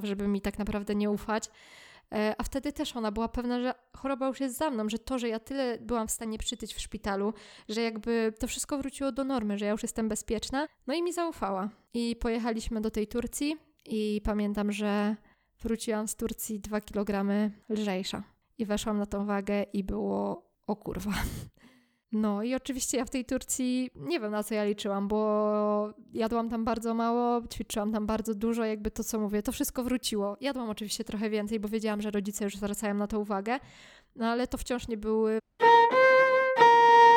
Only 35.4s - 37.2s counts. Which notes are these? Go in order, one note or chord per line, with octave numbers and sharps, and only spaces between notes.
A#4
C5
A#4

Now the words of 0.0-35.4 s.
żeby mi tak naprawdę nie ufać. E, a wtedy też ona była pewna, że choroba już jest za mną, że to, że ja tyle byłam w stanie przytyć w szpitalu, że jakby to wszystko wróciło do normy, że ja już jestem bezpieczna. No i mi zaufała. I pojechaliśmy do tej Turcji i pamiętam, że wróciłam z Turcji dwa kilogramy lżejsza i weszłam na tą wagę i było o kurwa. No i oczywiście ja w tej Turcji nie wiem na co ja liczyłam, bo jadłam tam bardzo mało, ćwiczyłam tam bardzo dużo, jakby to co mówię, to wszystko wróciło. Jadłam oczywiście trochę więcej, bo wiedziałam, że rodzice już zwracają na to uwagę, no ale to wciąż nie były